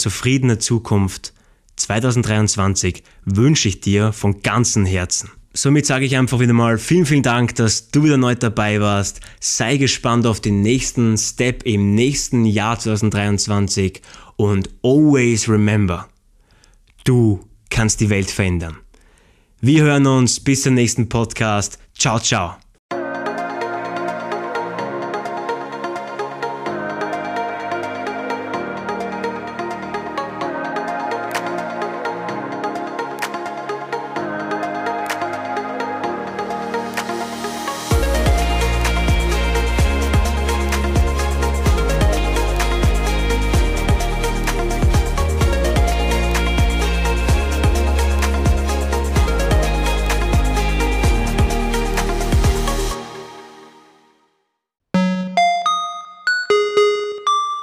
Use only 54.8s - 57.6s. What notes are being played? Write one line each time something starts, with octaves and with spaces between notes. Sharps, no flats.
F#3
F5
D#6
F#6
G#4
G#4
D6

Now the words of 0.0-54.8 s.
zufriedene Zukunft 2023 wünsche ich dir von ganzem Herzen. Somit sage ich einfach wieder mal vielen, vielen Dank, dass du wieder neu dabei warst. Sei gespannt auf den nächsten Step im nächsten Jahr 2023 und always remember, du kannst die Welt verändern. Wir hören uns bis zum nächsten Podcast. Ciao, ciao.